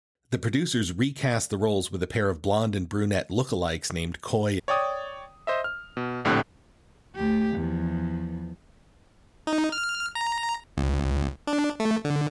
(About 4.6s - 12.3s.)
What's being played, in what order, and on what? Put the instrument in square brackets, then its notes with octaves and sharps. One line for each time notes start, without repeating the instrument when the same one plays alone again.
[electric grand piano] C#5 D5 G5 D#6
C5 D#5 E5
F6
B2
A#1 A2 D3 C4 G4 F#6
[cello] D2 G4
E2 F3
[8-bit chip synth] D#4
F6
A#5
C#2
D4
A3
D3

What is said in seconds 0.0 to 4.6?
the producers recast the roles with a pair of blonde and brunette lookalikes named Coy